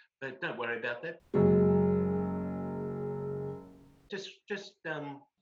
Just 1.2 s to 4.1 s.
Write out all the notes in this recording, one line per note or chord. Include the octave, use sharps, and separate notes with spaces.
F#1 F#3 G#3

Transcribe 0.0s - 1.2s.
but don't worry about that.